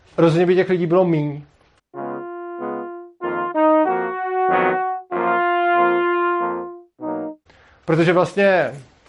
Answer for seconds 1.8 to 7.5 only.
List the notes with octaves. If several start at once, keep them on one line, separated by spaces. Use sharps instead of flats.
C#3 G#3 B3 F4
C#3 G#3 B3
F2 D#3 A#3 F4
D#4
F2 F3 A#3 F#4
F2 D#3 F#3 B3
F#2 F3 A#3 F4
F2 F3 A#3
F2 F3 A#3
B2 F#3 A#3 D#4